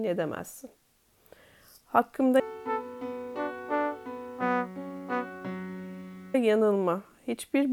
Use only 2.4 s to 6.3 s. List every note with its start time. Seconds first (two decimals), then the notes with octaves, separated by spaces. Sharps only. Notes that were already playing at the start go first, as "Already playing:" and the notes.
Already playing: F#4 A4
2.65 B3 A4
3.01 B3
3.36 D4 F#4
3.70 D4 A4
4.06 B3
4.40 F#3 B3
4.76 C#4
5.10 B3 F#4
5.45 F#3